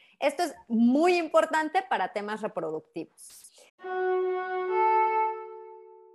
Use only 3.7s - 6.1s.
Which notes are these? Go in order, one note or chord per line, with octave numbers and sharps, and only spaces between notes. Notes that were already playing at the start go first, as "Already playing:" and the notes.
F#4
F#4
A4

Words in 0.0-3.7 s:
Esto es muy importante para temas reproductivos.